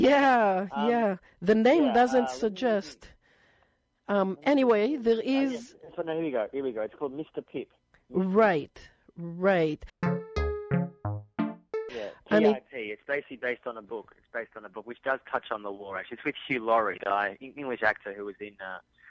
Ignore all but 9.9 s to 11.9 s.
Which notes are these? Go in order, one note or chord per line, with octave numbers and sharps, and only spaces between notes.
C#3 F3 A4
D2 G#4
C#3 F3
G#2
F3 A3 D4
A4